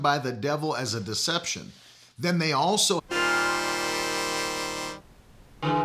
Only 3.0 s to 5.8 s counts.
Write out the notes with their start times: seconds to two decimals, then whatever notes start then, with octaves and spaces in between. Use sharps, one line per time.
3.11 A#2 D#3 G3 F4 C5
5.62 D3 E3 G#3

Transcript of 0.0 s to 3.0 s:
by the devil as a deception, then they also